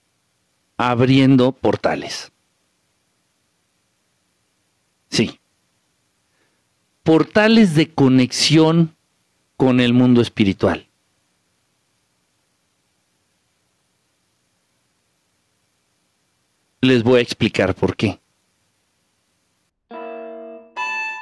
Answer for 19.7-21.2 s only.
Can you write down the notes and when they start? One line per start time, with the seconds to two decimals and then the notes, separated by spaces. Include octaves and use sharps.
19.91 A#3 E4
20.77 A5 B5